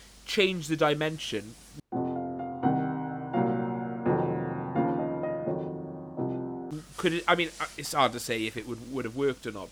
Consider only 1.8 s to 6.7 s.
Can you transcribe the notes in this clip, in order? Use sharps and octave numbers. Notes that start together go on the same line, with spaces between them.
F2 C3 F3 F#5
F5
F5
C2 C3 D#3 F#5
C2 A#2 F#3 F5
F1 F2 D#3 F#3
D#2 C#3 F3 F5
D#5
D#5
F2 D#3 F#3 C#5
C2 C3 F3 D#5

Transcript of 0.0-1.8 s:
change the dimension.